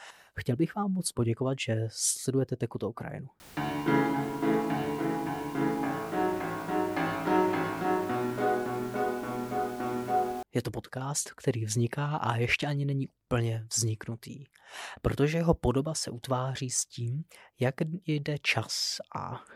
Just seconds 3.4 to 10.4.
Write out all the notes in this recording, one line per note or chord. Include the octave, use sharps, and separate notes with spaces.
D2
C#3 E3 A3
D2
C#3 E3 A3
D2
C#3 E3 A3
D2
C#3 E3 A3
A1
G#2 F#3
A1
G#2 F#3
A1
G#2 F#3
A1
G#2 F#3
B2
G#3 B3 F#4
B2
G#3 B3 F#4
B2
G#3 B3 F#4
B2
G#3 B3 F#4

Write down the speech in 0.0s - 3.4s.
Chtěl bych vám moc poděkovat, že sledujete Tekutou krajinu.